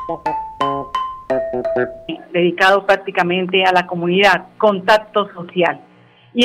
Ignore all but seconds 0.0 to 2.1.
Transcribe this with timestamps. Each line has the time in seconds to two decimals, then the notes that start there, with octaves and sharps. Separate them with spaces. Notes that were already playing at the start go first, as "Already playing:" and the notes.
Already playing: C6
0.09 E3
0.26 D#3 A5
0.60 C#3 C6
0.95 C6
1.30 C3 E5
1.53 B2
1.65 E5
1.76 B2